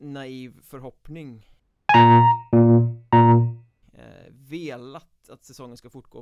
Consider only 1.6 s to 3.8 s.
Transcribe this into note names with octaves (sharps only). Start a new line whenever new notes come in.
G#5
A#2 A#5
A#2
A#2 A#5